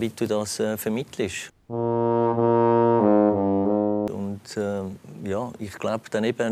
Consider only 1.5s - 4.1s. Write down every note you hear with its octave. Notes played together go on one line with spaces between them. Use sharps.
A#2
A#2
G#2
G2
G#2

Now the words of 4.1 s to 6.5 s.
Und äh, ja, ich glaube dann eben